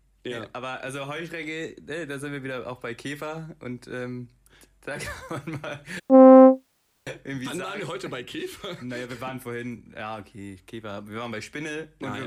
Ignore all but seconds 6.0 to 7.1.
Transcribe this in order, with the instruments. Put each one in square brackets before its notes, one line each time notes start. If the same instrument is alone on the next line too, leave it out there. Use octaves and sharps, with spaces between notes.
[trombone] C4